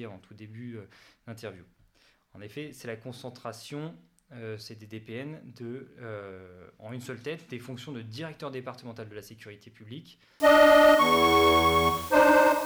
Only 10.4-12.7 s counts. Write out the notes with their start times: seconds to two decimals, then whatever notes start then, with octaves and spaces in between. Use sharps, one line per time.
10.43 D4 D#5
10.98 E2 C#6
12.12 D4 D#4 C5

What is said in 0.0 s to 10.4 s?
en tout début euh, d'interview. En effet, c'est la concentration, euh, c'est des DPN, de, euh, en une seule tête, des fonctions de directeur départemental de la sécurité publique,